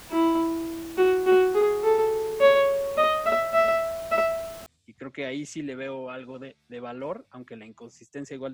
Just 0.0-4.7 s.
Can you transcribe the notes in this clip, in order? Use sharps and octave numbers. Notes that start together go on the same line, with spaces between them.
E4
F#4
F#4
G#4
A4
C#5
D#5
E5
E5
E5